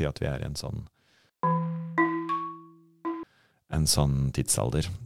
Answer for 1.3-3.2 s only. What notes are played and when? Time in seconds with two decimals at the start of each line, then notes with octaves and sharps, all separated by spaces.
1.43 E3
1.98 E4
2.29 C#6
3.05 E4